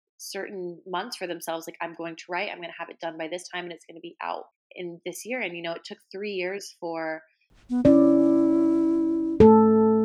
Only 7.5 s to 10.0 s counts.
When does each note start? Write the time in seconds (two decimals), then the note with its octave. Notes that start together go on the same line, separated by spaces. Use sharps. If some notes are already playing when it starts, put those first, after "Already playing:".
7.70 B3
7.85 C#4 E4 D5
9.40 A3 A4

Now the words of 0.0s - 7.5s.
certain months for themselves like i'm going to write i'm going to have it done by this time and it's going to be out in this year. And you know it took 3 years for